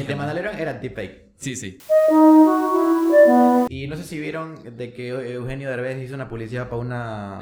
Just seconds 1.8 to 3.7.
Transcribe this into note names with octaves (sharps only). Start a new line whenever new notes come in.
D#5
D#4
F#4
E4
D5
B3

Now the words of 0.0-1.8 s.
El de Mandalorian era deepfake. Sí, sí.